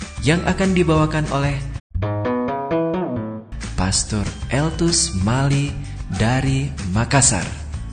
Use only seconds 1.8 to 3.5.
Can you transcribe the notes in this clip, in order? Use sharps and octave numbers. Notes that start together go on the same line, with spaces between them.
F#2
G#2
B2
C#3
E3
F#3
B2
A2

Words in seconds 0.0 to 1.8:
yang akan dibawakan oleh